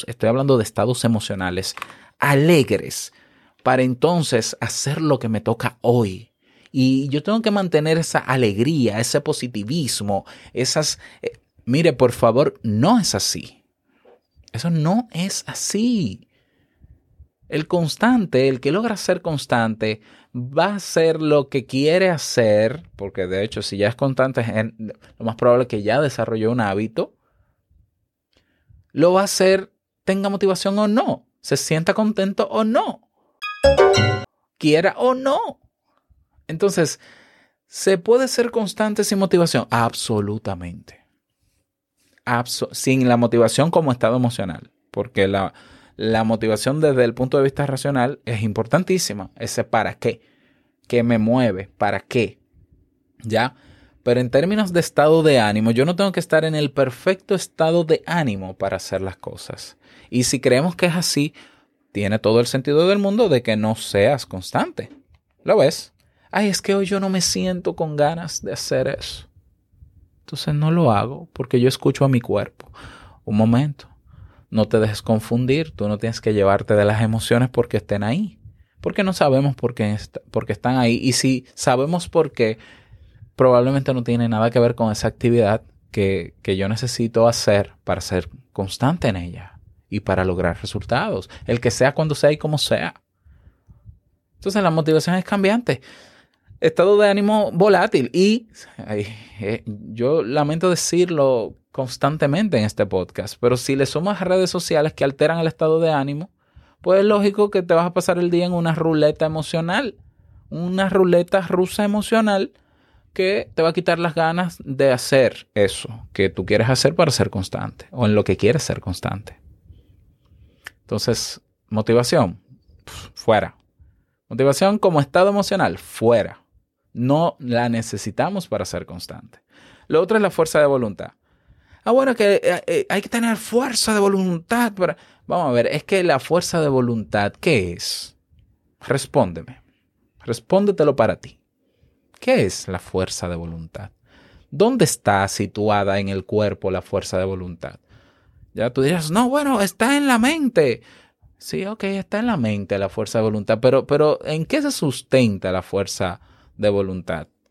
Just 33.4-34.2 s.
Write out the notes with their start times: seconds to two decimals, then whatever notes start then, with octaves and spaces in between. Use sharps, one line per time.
33.42 D#6 G#6
33.63 D2 C#4 G#6 E7
33.78 G4 A#4 C5 D5 F#5
33.93 B1 G#2 F#5 C6 F6 B6